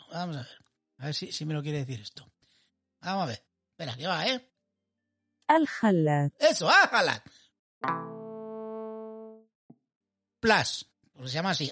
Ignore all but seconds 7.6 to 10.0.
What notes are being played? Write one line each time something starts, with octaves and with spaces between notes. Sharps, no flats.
C3 E3 A3